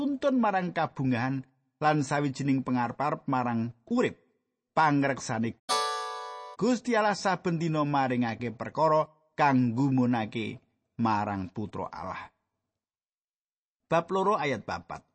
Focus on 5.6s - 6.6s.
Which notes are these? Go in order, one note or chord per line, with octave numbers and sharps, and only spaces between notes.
A4 B4 C#5 D5 F#5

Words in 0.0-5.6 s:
nuntun marang kabungahan lan sawijining pengarep marang urip. Pangreksane